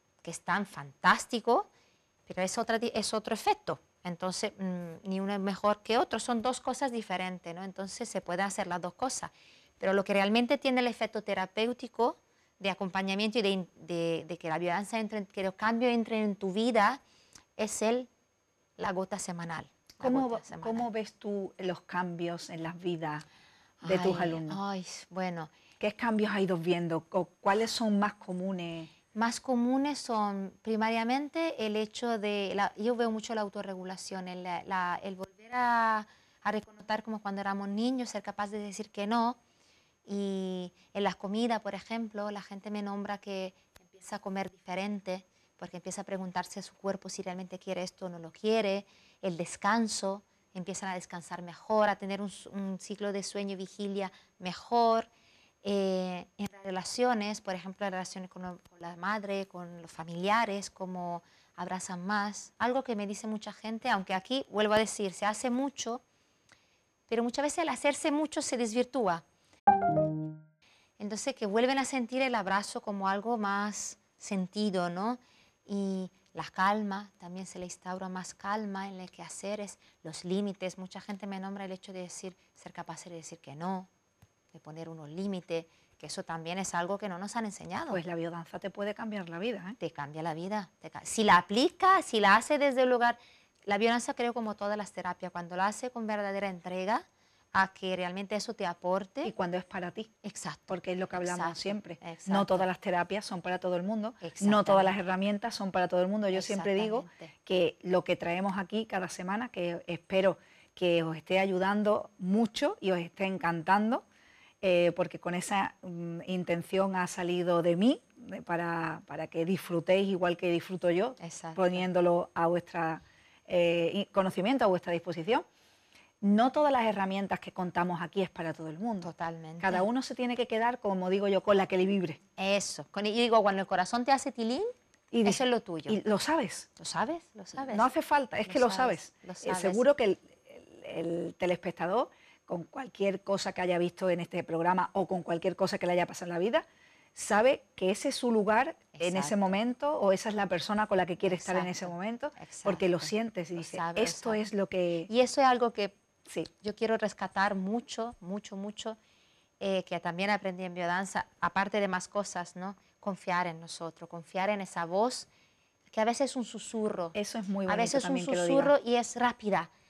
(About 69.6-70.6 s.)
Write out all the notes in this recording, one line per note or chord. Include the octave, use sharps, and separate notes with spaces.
G3 G5
F5
D#3
D#5